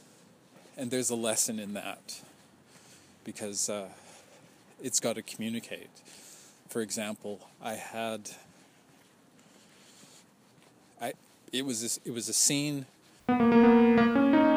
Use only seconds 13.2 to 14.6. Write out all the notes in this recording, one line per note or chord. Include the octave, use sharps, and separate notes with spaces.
B3
A#3
A#3
B3
A#3
C#4
D#4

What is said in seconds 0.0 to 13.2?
and there's a lesson in that because uh, it's got to communicate. For example, I had I it was this, it was a scene